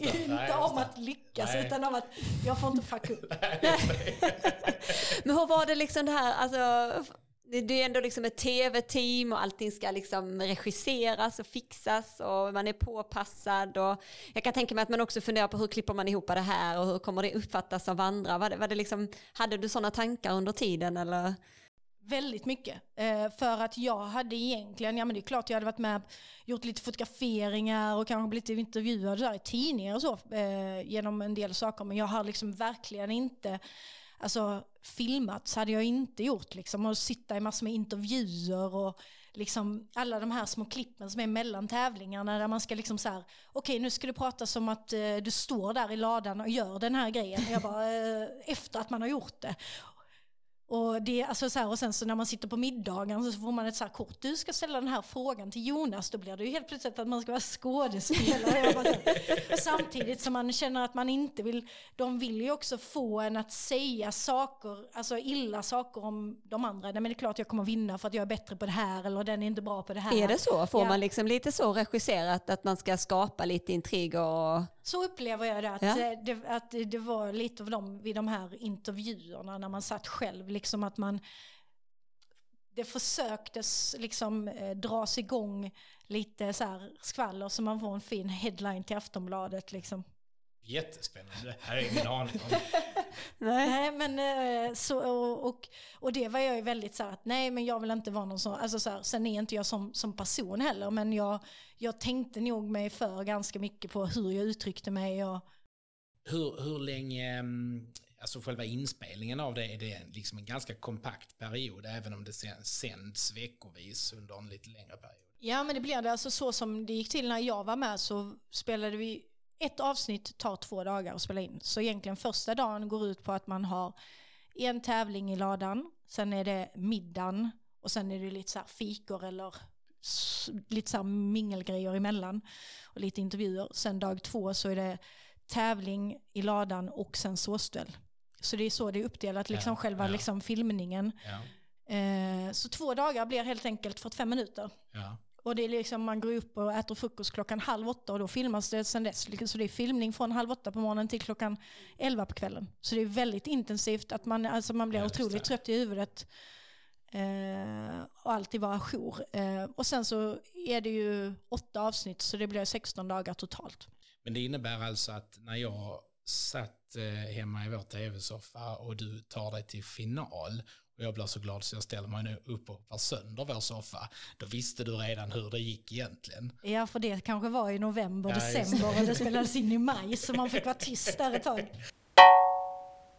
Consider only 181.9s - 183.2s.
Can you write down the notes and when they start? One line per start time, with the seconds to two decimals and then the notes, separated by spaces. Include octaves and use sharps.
182.18 C#5 F#5 A5 A#5 C#6 A#6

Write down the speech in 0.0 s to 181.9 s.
Nej, inte Nej, av att lyckas, Nej. utan av att jag får inte fucka upp. Men hur var det liksom det här, alltså, det är ändå liksom ett tv-team och allting ska liksom regisseras och fixas och man är påpassad och jag kan tänka mig att man också funderar på hur klipper man ihop det här och hur kommer det uppfattas av andra? Var det, var det liksom, hade du sådana tankar under tiden eller? Väldigt mycket. Eh, för att jag hade egentligen, ja men det är klart jag hade varit med, gjort lite fotograferingar och kanske blivit intervjuad där i tidningar och så eh, genom en del saker. Men jag har liksom verkligen inte, alltså filmat hade jag inte gjort liksom. Och sitta i massor med intervjuer och liksom alla de här små klippen som är mellan tävlingarna där man ska liksom så här, okej nu ska du prata som att eh, du står där i ladan och gör den här grejen. Jag bara, eh, efter att man har gjort det. Och, det, alltså så här, och sen så när man sitter på middagen så får man ett så här kort. Du ska ställa den här frågan till Jonas. Då blir det ju helt plötsligt att man ska vara skådespelare. Här, Samtidigt som man känner att man inte vill. De vill ju också få en att säga saker, alltså illa saker om de andra. Nej men det är klart jag kommer vinna för att jag är bättre på det här. Eller den är inte bra på det här. Är det så? Får Ja. man liksom lite så regisserat att man ska skapa lite intriger och... Så upplever jag det att, Ja. eh, det, att det var lite av dem vid de här intervjuerna när man satt själv, liksom att man det försöktes liksom eh, dras igång lite så här skvaller så man får en fin headline till Aftonbladet liksom. Jättespännande. Det här är ingen aning om. Nej men eh, så, och, och, det var jag ju väldigt så här att nej men jag vill inte vara någon sån, alltså så här, sen är inte jag som, som person heller men jag, jag tänkte nog mig för ganska mycket på hur jag uttryckte mig och Hur, hur länge, mm, alltså själva inspelningen av det, är det liksom en ganska kompakt period, även om det sen sänds veckovis under en lite längre period? Ja men det blev det, alltså så som det gick till när jag var med så spelade vi, ett avsnitt tar två dagar att spela in. Så egentligen första dagen går ut på att man har en tävling i ladan, sen är det middagen och sen är det lite så här fikor eller lite så här mingelgrejer emellan och lite intervjuer. Sen dag två så är det tävling i ladan och sen såsduell. Så det är så det är uppdelat, liksom Ja, själva ja. liksom filmningen. Ja, Eh, så två dagar blir helt enkelt 45 minuter. ja. Och det är liksom, man går upp och äter frukost klockan halv åtta och då filmas det sen dess. Så det är filmning från halv åtta på morgonen till klockan elva på kvällen. Så det är väldigt intensivt, att man, alltså man blir otroligt trött i huvudet. Eh, och alltid vara ajour. Eh, och sen så är det ju åtta avsnitt så det blir 16 dagar totalt. Men det innebär alltså att när jag satt eh, hemma i vår tv-soffa och du tar dig till final och jag blir så glad så jag ställer mig nu upp och hoppar sönder vår soffa, då visste du redan hur det gick egentligen. Ja, för det kanske var i november, Ja, just det. december och det spelades in i maj så man fick vara tyst där ett tag.